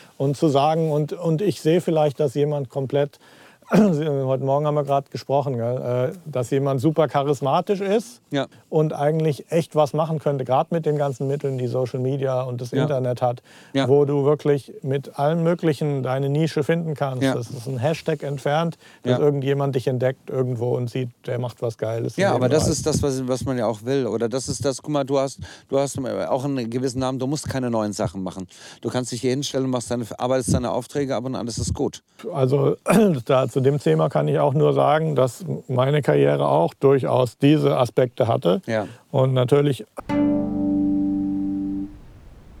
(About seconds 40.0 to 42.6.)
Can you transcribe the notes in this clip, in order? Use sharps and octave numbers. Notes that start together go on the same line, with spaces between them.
D2 G2 D4